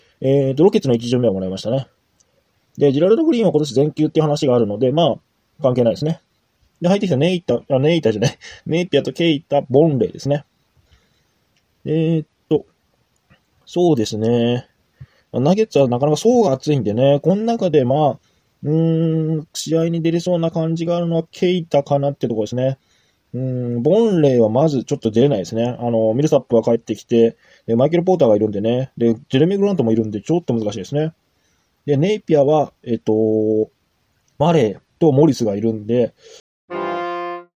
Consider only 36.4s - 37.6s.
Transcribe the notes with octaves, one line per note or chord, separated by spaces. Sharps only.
G2 E3 F3 G3 F4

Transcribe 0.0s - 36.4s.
えっ、ー、と、ロケツの1巡目をもらいましたね。で、ジェラルド・グリーンは今年全休っていう話があるので、まあ、関係ないですね。で、入ってきたネイタ、あ、ネイタじゃない、 ネイピアとケイタ、ボンレイですね。えー、っと、そうですね。ナゲッツはなかなか層が厚いんでね、この中でまあ、うーん、試合に出れそうな感じがあるのはケイタかなってとこですね。うん、ボンレイはまずちょっと出れないですね。あの、ミルサップが帰ってきて、で、マイケル・ポーターがいるんでね、で、ジェレミー・グラントもいるんで、ちょっと難しいですね。で、ネイピアは、えっと、マレーとモリスがいるんで、